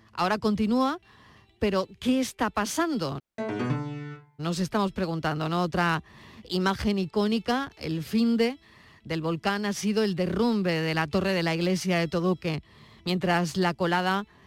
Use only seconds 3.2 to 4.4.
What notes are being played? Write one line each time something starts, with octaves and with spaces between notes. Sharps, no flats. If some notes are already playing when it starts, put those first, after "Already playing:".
A3
G#2
B2
D3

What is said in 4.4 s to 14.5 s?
Nos estamos preguntando. Otra imagen icónica, el fin de del volcán ha sido el derrumbe de la torre de la iglesia de Toduque, mientras la colada